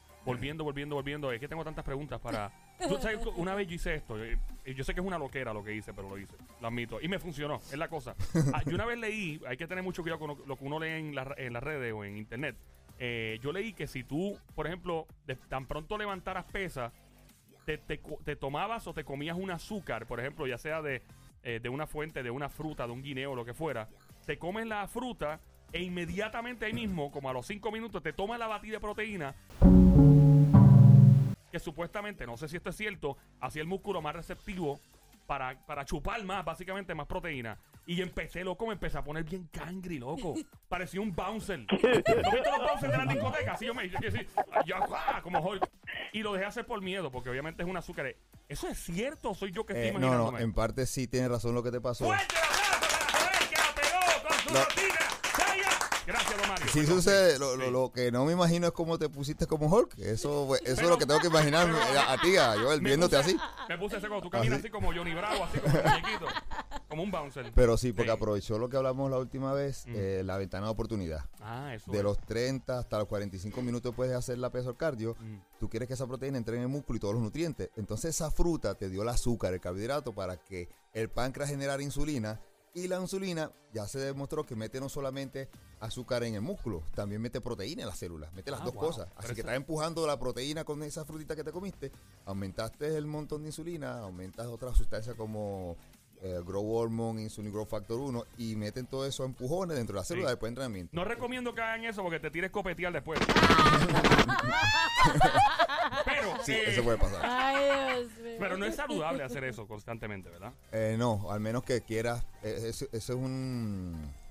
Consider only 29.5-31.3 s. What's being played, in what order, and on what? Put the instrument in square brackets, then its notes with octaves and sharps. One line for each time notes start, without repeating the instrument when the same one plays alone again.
[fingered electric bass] D1 B1 F#3 C#4
D3 C#4
A#2 C#3 G3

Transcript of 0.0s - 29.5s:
volviendo, volviendo, volviendo. Es que tengo tantas preguntas para. Tú sabes, una vez yo hice esto. eh, Yo sé que es una loquera lo que hice, pero lo hice. Lo admito. Y me funcionó. Es la cosa. Ah, Yo una vez leí, hay que tener mucho cuidado con lo, lo que uno lee en, la- en las redes o en internet. Eh, yo leí que si tú, por ejemplo, de- tan pronto levantaras pesas, te, te tomabas o te comías un azúcar, por ejemplo, ya sea de, eh, de una fuente, de una fruta, de un guineo, lo que fuera, te comes la fruta e inmediatamente ahí mismo, como a los 5 minutos, te tomas la batida de proteína,